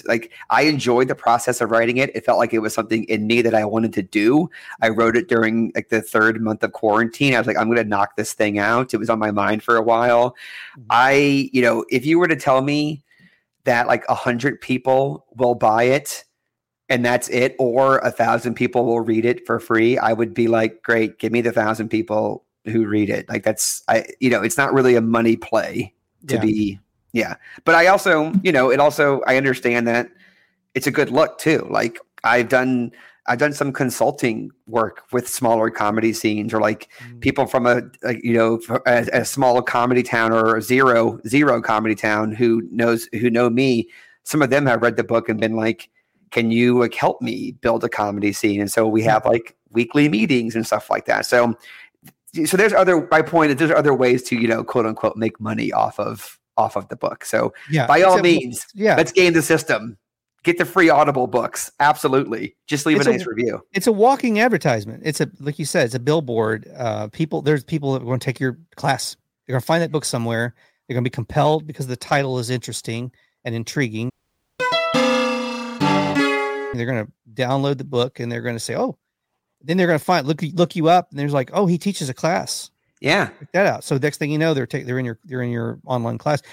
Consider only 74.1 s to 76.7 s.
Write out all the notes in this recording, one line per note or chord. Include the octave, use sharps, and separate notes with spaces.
B4
E5
A#3
F#2 D3
C#4 G#4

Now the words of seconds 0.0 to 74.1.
Like i enjoyed the process of writing it. It felt like it was something in me that i wanted to do. I wrote it during like the third month of quarantine. I was like i'm going to knock this thing out. It was on my mind for a while. Mm-hmm. I you know if you were to tell me that like a hundred people will buy it and that's it or a thousand people will read it for free i would be like great give me the thousand people who read it. Like that's i you know it's not really a money play to Yeah. be yeah. But i also you know it also i understand that it's a good look too. Like i've done i've done some consulting work with smaller comedy scenes or like mm. people from a, a you know a, a small comedy town or a zero zero comedy town who knows who know me. Some of them have read the book and been like can you like help me build a comedy scene? And so we hmm. have like weekly meetings and stuff like that. So so there's other my point is there's other ways to you know quote unquote make money off of off of the book so Yeah. by all means yeah. let's game the system get the free audible books absolutely just leave It's a a- nice review it's a walking advertisement. It's a like you said, it's a billboard. Uh, people there's people that are going to take your class. They're going to find that book somewhere. They're going to be compelled because the title is interesting and intriguing.